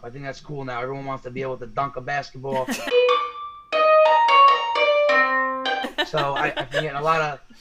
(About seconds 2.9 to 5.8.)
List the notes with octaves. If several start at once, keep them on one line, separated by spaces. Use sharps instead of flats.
B4
D6
D#5
A#5
C#5
A#5
D5
C4
G5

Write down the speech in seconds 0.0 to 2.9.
I think that's cool now. Everyone wants to be able to dunk a basketball,